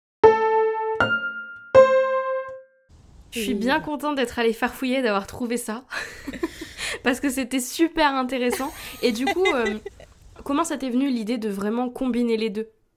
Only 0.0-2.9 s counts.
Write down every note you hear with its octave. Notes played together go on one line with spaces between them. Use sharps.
A4
F6
C5